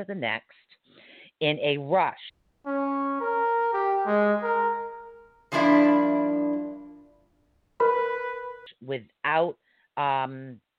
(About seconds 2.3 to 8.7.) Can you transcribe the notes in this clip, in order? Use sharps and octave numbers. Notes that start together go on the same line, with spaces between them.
C#4
A#4
G4
G#3
A#4
G2 F3 A#3 D4 E4
A#4 B4 B5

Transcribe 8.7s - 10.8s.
without um,